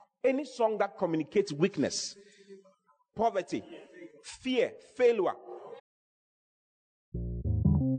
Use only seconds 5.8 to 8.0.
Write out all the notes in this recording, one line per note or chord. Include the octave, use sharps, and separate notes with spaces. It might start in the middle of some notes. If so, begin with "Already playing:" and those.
A#1
D#2 G#2
A1 E2 D3 G3
C3 C4